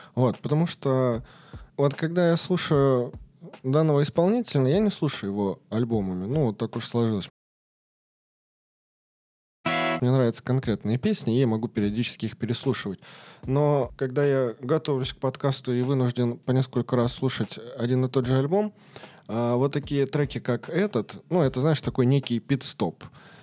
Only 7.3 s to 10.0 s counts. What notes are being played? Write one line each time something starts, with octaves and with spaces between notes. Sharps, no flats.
E2 E4 F#4 C#5 E5 F5